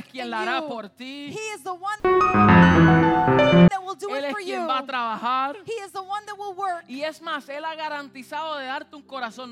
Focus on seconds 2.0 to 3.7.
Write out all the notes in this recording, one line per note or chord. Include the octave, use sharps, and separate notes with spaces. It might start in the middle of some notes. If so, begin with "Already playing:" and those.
F#4
D#6
G#2
F2
F#6
E3
F#5
A5
C3
D5
F3